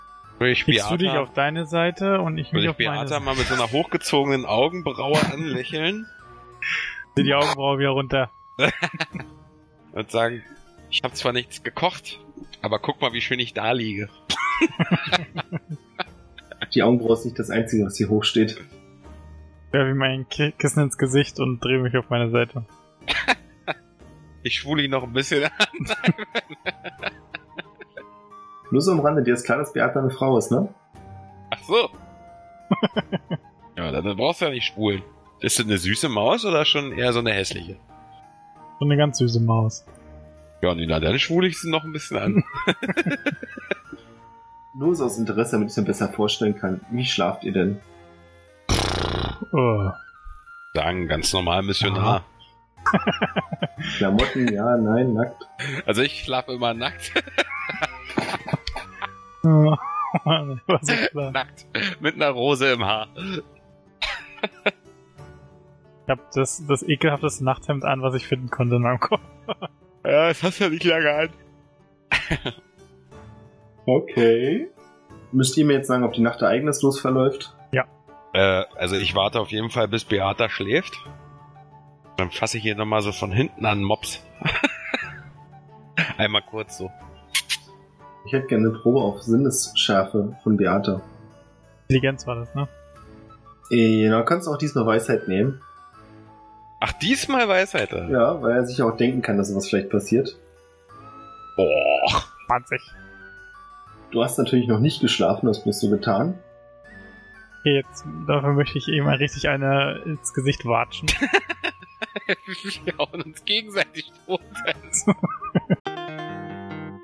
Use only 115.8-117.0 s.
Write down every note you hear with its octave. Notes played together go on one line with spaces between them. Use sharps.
D#3 G4
F4
D#3 D#4
F4
G2
G2
D#3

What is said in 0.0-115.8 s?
Will ich Legst du dich Beata, auf deine Seite und ich will mich ich auf meine Beata Seite. mal mit so einer hochgezogenen Augenbraue anlächeln die Augenbraue wieder runter. und sagen, ich habe zwar nichts gekocht, aber guck mal, wie schön ich da liege. Die Augenbraue ist nicht das Einzige, was hier hochsteht. Werfe ihm mein Ki- Kissen ins Gesicht und drehe mich auf meine Seite. Ich schwule ihn noch ein bisschen an. Nur so am Rande, dir ist klar, dass Beata eine Frau ist, ne? Ach so. ja, dann dann brauchst du ja nicht schwulen. Ist das eine süße Maus oder schon eher so eine hässliche? So eine ganz süße Maus. Ja, nee, na, dann schwule ich sie noch ein bisschen an. Nur so aus Interesse, damit ich es mir besser vorstellen kann. Wie schlaft ihr denn? Oh. Sagen, ganz normal Missionar. Klamotten, ja, nein, nackt. Also ich schlafe immer nackt. Oh, Mann, war so klar. nackt. Mit einer Rose im Haar. Ich hab das, das ekelhafteste Nachthemd an, was ich finden konnte in meinem Kopf. Ja, das hast du ja nicht lange an. Okay. Müsst ihr mir jetzt sagen, ob die Nacht ereignislos verläuft? Äh, also ich warte auf jeden Fall, bis Beata schläft. Dann fasse ich hier nochmal so von hinten an Mops. Einmal kurz so. Ich hätte gerne eine Probe auf Sinnesschärfe von Beata. Intelligenz war das, ne? Na, kannst du auch diesmal Weisheit nehmen. Ach, diesmal Weisheit. Ja. Ja, weil er sich auch denken kann, dass sowas vielleicht passiert. Oh. 20. Du hast natürlich noch nicht geschlafen, das bist du getan. Okay, jetzt, dafür möchte ich ihm mal richtig eine ins Gesicht watschen. Wir hauen uns gegenseitig tot.